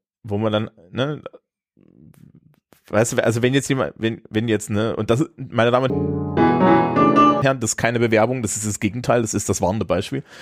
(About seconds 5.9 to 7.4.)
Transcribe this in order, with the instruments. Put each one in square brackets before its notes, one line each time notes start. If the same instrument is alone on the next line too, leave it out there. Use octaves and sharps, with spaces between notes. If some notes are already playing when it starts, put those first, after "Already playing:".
Already playing: [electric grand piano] F#2 D3 G#3
[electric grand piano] B2 G#3 B3 F#4 [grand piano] E3
[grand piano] F#3
E3
[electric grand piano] C#3 E3 A3 [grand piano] D4
[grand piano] D4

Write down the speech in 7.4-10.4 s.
Herren, das ist keine Bewerbung, das ist das Gegenteil, das ist das warnende Beispiel.